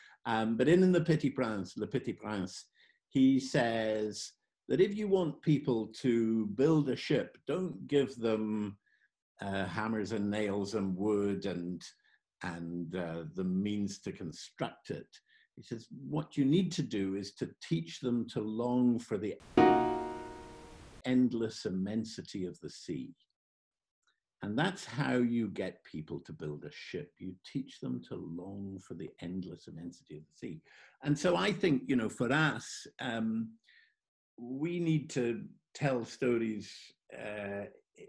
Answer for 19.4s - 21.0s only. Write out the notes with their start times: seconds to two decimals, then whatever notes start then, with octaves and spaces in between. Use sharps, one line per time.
19.57 A#3 D#4 F4 F#4 A#4 F#5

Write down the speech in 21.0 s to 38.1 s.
endless immensity of the sea. And that's how you get people to build a ship. You teach them to long for the endless immensity of the sea. And so I think, you know, for us, um, we need to tell stories uh,